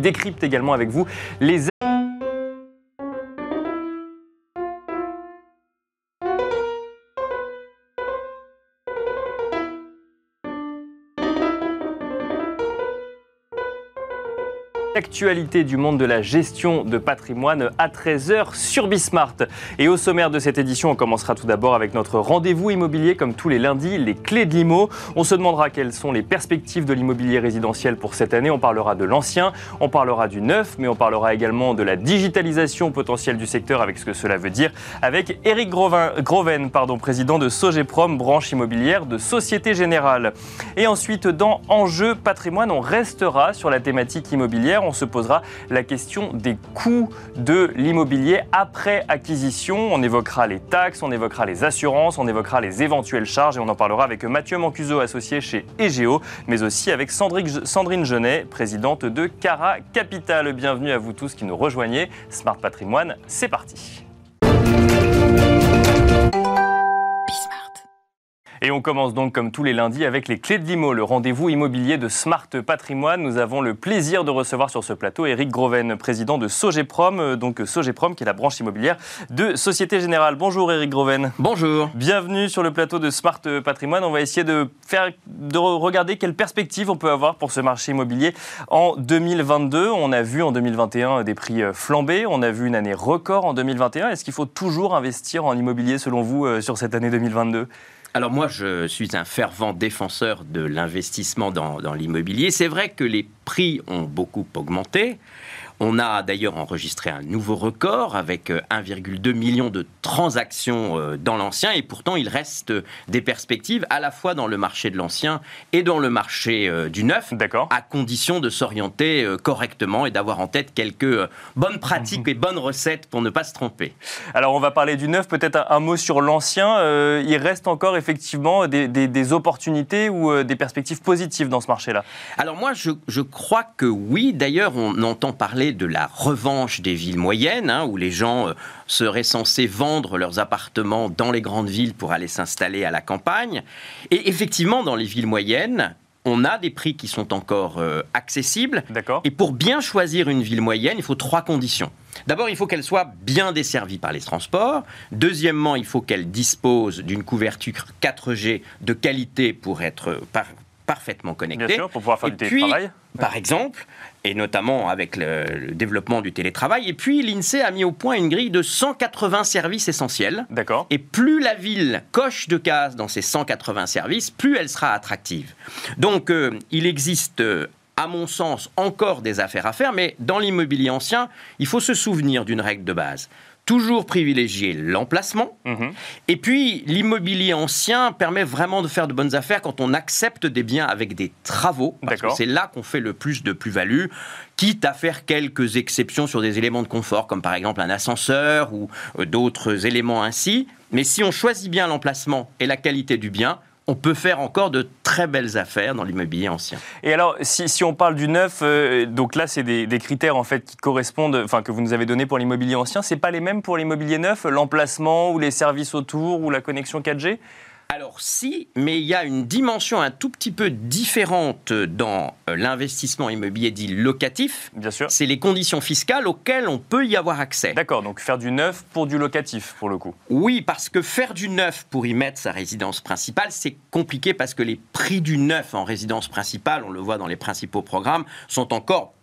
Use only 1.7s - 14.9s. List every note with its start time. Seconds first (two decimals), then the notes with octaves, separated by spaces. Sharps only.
1.81 B3
2.21 C4
2.99 C#4
3.12 C4
3.38 D4
3.51 D#4
3.65 E4
4.56 F4
4.88 E4
4.95 F4
6.22 F4
6.26 F#4
6.39 B4
6.51 A#4
7.17 C5
7.31 B4
7.98 B4
8.08 C5
8.87 B4
8.96 A#4
9.07 B4
9.17 C5
9.26 B4
9.39 A#4
9.52 E4
10.44 D4
11.18 D4
11.22 D#4
11.36 D#4
11.42 E4
11.62 E4
11.81 D#4
12.01 D4
12.10 C4
12.20 D4
12.30 D#4
12.39 E4
12.59 A#4
12.70 A#4
12.79 B4
13.52 A#4
13.57 B4
13.97 C5
14.10 B4
14.25 A#4
14.38 B4
14.75 A#4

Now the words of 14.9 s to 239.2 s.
actualités du monde de la gestion de patrimoine à 13h sur Bismart. Et au sommaire de cette édition, on commencera tout d'abord avec notre rendez-vous immobilier, comme tous les lundis, les clés de l'IMO. On se demandera quelles sont les perspectives de l'immobilier résidentiel pour cette année. On parlera de l'ancien, on parlera du neuf, mais on parlera également de la digitalisation potentielle du secteur avec ce que cela veut dire avec Eric Groven, pardon, président de Sogeprom, branche immobilière de Société Générale. Et ensuite, dans Enjeu patrimoine, on restera sur la thématique immobilière. On se posera la question des coûts de l'immobilier après acquisition. On évoquera les taxes, on évoquera les assurances, on évoquera les éventuelles charges et on en parlera avec Mathieu Mancuso, associé chez Egeo, mais aussi avec Sandrine Genet, présidente de Cara Capital. Bienvenue à vous tous qui nous rejoignez. Smart Patrimoine, c'est parti. Et on commence donc comme tous les lundis avec les clés de l'IMO, le rendez-vous immobilier de Smart Patrimoine. Nous avons le plaisir de recevoir sur ce plateau Eric Groven, président de Sogeprom, euh, donc Sogeprom qui est la branche immobilière de Société Générale. Bonjour Eric Groven. Bonjour. Bienvenue sur le plateau de Smart Patrimoine. On va essayer de faire de regarder quelles perspectives on peut avoir pour ce marché immobilier en 2022. On a vu en 2021 des prix euh, flambés, on a vu une année record en 2021. Est-ce qu'il faut toujours investir en immobilier selon vous euh, sur cette année 2022 alors moi, je suis un fervent défenseur de l'investissement dans, l'immobilier. C'est vrai que les prix ont beaucoup augmenté. On a d'ailleurs enregistré un nouveau record avec 1,2 euh, million de transactions euh, dans l'ancien et pourtant il reste des perspectives à la fois dans le marché de l'ancien et dans le marché euh, du neuf, à condition de s'orienter correctement et d'avoir en tête quelques bonnes pratiques mhm. et bonnes recettes pour ne pas se tromper. Alors on va parler du neuf, peut-être un mot sur l'ancien. il reste encore effectivement des, opportunités ou des perspectives positives dans ce marché-là? Alors moi je, je crois que oui, d'ailleurs on entend parler de la revanche des villes moyennes, hein, où les gens euh, seraient censés vendre leurs appartements dans les grandes villes pour aller s'installer à la campagne. Et effectivement, dans les villes moyennes, on a des prix qui sont encore euh, accessibles. Et pour bien choisir une ville moyenne, il faut trois conditions. D'abord, il faut qu'elle soit bien desservie par les transports. Deuxièmement, il faut qu'elle dispose d'une couverture 4G de qualité pour être parfaitement connectée. Bien sûr, pour pouvoir faire du télétravail par exemple, et notamment avec le, développement du télétravail. Et puis, l'INSEE a mis au point une grille de 180 services essentiels. D'accord. Et plus la ville coche de cases dans ces 180 services, plus elle sera attractive. Donc, euh, il existe euh, à mon sens, encore des affaires à faire, mais dans l'immobilier ancien, il faut se souvenir d'une règle de base toujours privilégier l'emplacement. Mhm. Et puis, l'immobilier ancien permet vraiment de faire de bonnes affaires quand on accepte des biens avec des travaux. Parce que c'est là qu'on fait le plus de plus-value, quitte à faire quelques exceptions sur des éléments de confort, comme par exemple un ascenseur ou euh, d'autres éléments ainsi. Mais si on choisit bien l'emplacement et la qualité du bien, on peut faire encore de très belles affaires dans l'immobilier ancien. Et alors, si, on parle du neuf, euh, donc là, c'est des, critères en fait qui correspondent, enfin que vous nous avez donnés pour l'immobilier ancien. C'est pas les mêmes pour l'immobilier neuf, l'emplacement ou les services autour ou la connexion 4G alors si, mais il y a une dimension un tout petit peu différente dans euh, l'investissement immobilier dit locatif. Bien sûr. C'est les conditions fiscales auxquelles on peut y avoir accès. D'accord, donc faire du neuf pour du locatif pour le coup. Oui, parce que faire du neuf pour y mettre sa résidence principale, c'est compliqué parce que les prix du neuf en résidence principale, on le voit dans les principaux programmes, sont encore